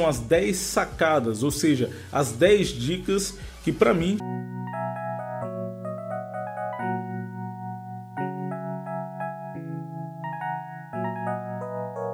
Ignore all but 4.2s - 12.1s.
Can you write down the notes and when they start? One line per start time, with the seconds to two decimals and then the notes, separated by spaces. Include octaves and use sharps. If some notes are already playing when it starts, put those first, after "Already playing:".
Already playing: B2 F#3 F#5 A#5
4.67 A#5
4.73 E5 G#5
4.96 E5 G#5
5.19 D#5 F#5
5.41 A#2 F#3 C#5 E5
5.85 D#5
5.98 E5
6.10 D#5 F#5
6.34 D#5 F#5
6.47 G#5
6.57 D#5 F#5
6.73 B5
6.79 A#2 F#3 F#5 A#5
8.17 C#3 F#3 F#5 A#5
8.51 E5 G#5
8.86 E5 G#5
9.20 E5 G#5
9.55 C#3 E3
10.24 A#5
10.33 G#5
10.41 F#5 A#5
10.93 A#2 F#3 E5 G#5
11.04 A#5
11.16 G#5
11.27 D#5 F#5
11.61 B4 D#5
11.96 A#4 C#5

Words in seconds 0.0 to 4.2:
as 10 sacadas, ou seja, as 10 dicas que para mim